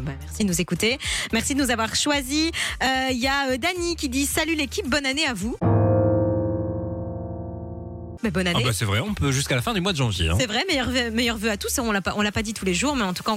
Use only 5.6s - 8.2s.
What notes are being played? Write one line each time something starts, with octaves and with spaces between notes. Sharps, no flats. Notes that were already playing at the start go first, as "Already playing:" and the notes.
A#1 E2 G#2 A#3 D#6